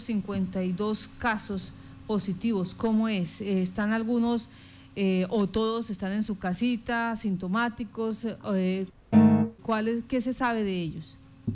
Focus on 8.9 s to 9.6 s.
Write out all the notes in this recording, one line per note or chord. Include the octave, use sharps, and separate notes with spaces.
G#2 D#3 A3